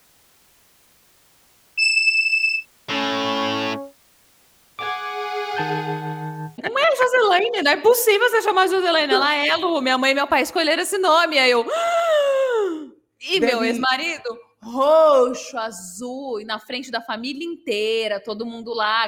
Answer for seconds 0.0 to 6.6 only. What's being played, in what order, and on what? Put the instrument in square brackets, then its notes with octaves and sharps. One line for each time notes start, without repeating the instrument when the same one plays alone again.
[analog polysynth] E7
[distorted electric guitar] A2 [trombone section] C#4
[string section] G#4 F#5 [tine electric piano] D6 G#6
[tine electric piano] D#3 A5 G6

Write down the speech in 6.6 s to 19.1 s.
não é Joselaine, não é possível você chamar Joselaine. Ela é, Lu. Minha mãe e meu pai escolheram esse nome. Aí eu. E meu ex-marido, roxo, azul, e na frente da família inteira, todo mundo lá,